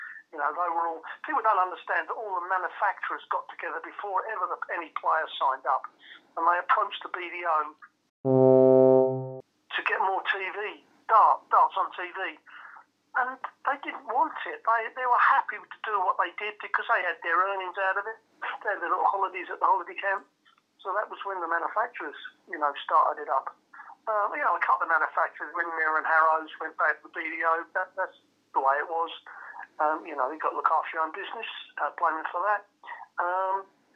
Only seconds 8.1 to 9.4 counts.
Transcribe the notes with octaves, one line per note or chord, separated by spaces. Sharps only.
C3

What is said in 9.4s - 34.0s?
to get more TV dart, darts on TV and they didn't want it. They they were happy to do what they did because they had their earnings out of it. They had their little holidays at the holiday camp. So that was when the manufacturers, you know, started it up. Uh, you know, a couple of manufacturers, Winmau and Harrows, went back to the BDO. That, that's the way it was. Um, you know, you've got to look after your own business. Uh, blame them for that. Um,